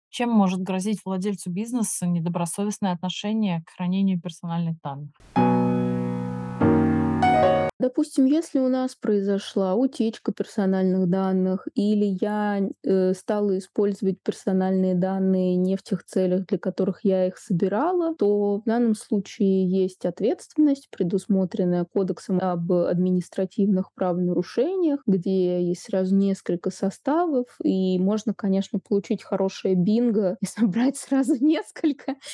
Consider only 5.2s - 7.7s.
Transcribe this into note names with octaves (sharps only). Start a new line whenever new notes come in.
B2 F#3 B3 G#5
F#2 D#3 A#3 C#4
F#5
D#5
C#5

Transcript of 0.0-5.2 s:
Чем может грозить владельцу бизнеса недобросовестное отношение к хранению персональных данных?